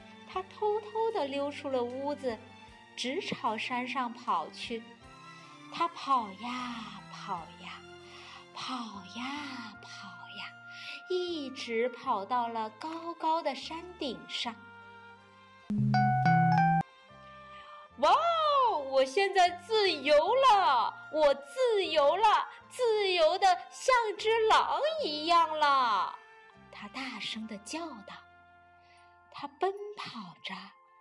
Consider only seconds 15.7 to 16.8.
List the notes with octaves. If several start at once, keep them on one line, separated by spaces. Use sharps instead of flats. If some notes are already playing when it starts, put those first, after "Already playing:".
Already playing: G#3
C3
F#5
E3 F#5
G#5
G5